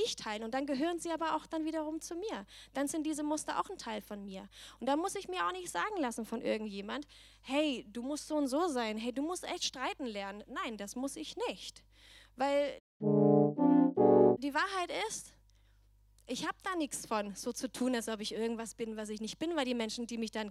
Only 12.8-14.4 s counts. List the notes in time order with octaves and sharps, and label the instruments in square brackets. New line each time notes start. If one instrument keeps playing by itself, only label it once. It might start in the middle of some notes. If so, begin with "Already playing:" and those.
[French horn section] D3 G#3
F3 C4 D4
B2 G3 D4 F#4 G#4 A4